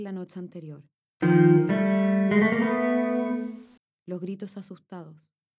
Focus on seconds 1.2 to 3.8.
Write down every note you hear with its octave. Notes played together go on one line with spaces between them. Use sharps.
D#3 F3
G3 A3
G#3
A3
A#3
A3 B3